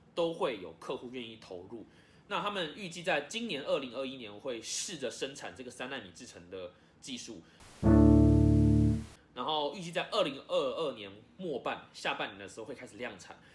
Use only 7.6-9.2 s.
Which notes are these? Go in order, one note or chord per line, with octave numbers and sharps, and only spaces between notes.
D2 A2 D3 A3 D4